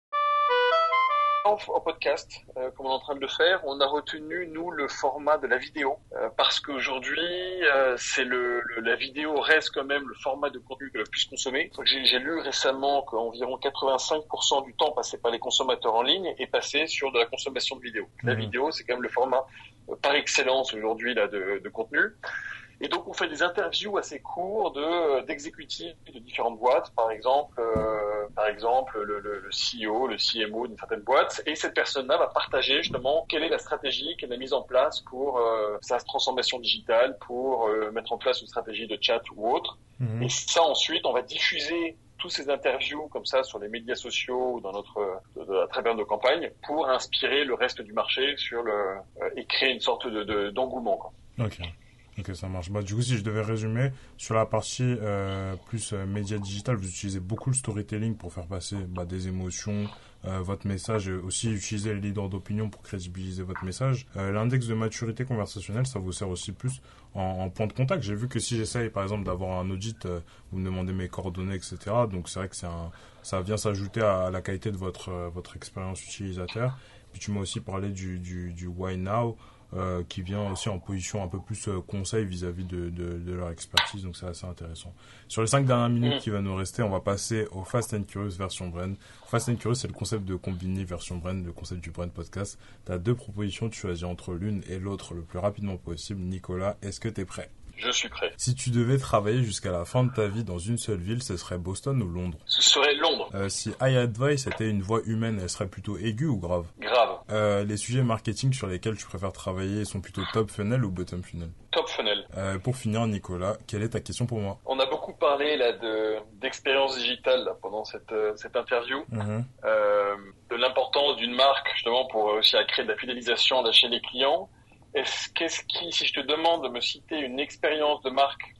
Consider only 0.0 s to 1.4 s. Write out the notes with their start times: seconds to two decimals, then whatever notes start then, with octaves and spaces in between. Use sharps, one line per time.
0.13 D5
0.50 B4
0.72 E5
0.92 C6
1.10 D5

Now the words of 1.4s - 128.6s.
en, podcast euh, comme on est en train de le faire. On a retenu nous le format de la vidéo euh, parce qu'aujourd'hui, euh, c'est le, la vidéo reste quand même le format de contenu que le plus consommé. J'ai lu récemment qu'environ 85% du temps passé par les consommateurs en ligne est passé sur de la consommation de vidéo. La mmh. vidéo, c'est quand même le format par excellence aujourd'hui là de, de contenu. Et donc on fait des interviews assez courts de d'exécutifs de différentes boîtes, par exemple, euh, par exemple le, le, le, CEO, le CMO d'une certaine boîte, et cette personne-là va partager justement quelle est la stratégie qu'elle a mise en place pour euh, sa transformation digitale, pour euh, mettre en place une stratégie de chat ou autre. Mhm. Et ça ensuite, on va diffuser tous ces interviews comme ça sur les médias sociaux ou dans notre à travers nos campagnes pour inspirer le reste du marché sur le euh, et créer une sorte de d'engouement. De, okay. Ok, ça marche. Bah, du coup, si je devais résumer, sur la partie euh, plus euh, média digital, vous utilisez beaucoup le storytelling pour faire passer bah, des émotions, euh, votre message, et aussi utiliser les leaders d'opinion pour crédibiliser votre message. Euh, l'index de maturité conversationnelle, ça vous sert aussi plus en, en point de contact. J'ai vu que si j'essaye, par exemple, d'avoir un audit, euh, vous me demandez mes coordonnées, etc. Donc, c'est vrai que c'est un, ça vient s'ajouter à, la qualité de votre votre expérience utilisateur. Puis tu m'as aussi parlé du, du, du Why Now. Euh, qui vient aussi en position un peu plus euh, conseil vis-à-vis de, de, de, leur expertise, donc c'est assez intéressant. Sur les cinq dernières minutes mm. qui va nous rester, on va passer au Fast and Curious version Brain. Fast and Curious, c'est le concept de combiner version Brain, le concept du Brain Podcast. Tu as deux propositions, tu choisis entre l'une et l'autre le plus rapidement possible. Nicolas, est-ce que tu es prêt? Je suis prêt. Si tu devais travailler jusqu'à la fin de ta vie dans une seule ville, ce serait Boston ou Londres? Ce serait Londres. Euh, si iAdvice était une voix humaine, elle serait plutôt aiguë ou grave? Grave. Euh, les sujets marketing sur lesquels tu préfères travailler sont plutôt top funnel ou bottom funnel? Top funnel. Euh, pour finir, Nicolas, quelle est ta question pour moi? On a beaucoup parlé là de d'expérience digitale là, pendant cette cette interview, euh, de l'importance d'une marque justement pour aussi à créer de la fidélisation chez les clients. Est-ce qu'est-ce qui, si je te demande de me citer une expérience de marque qui